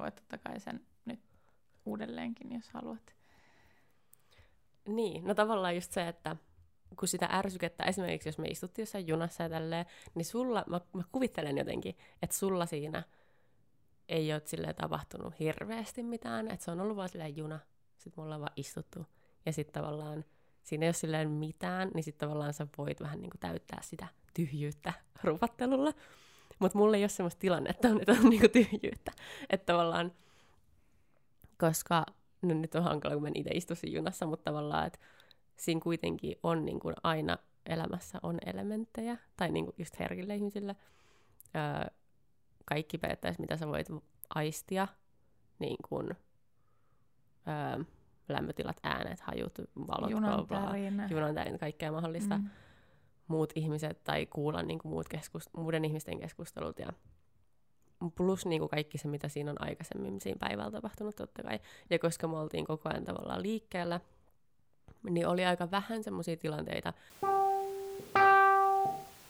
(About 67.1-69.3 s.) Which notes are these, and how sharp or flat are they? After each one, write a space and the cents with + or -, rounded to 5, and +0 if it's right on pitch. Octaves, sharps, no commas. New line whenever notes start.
G4 -5
G4 -10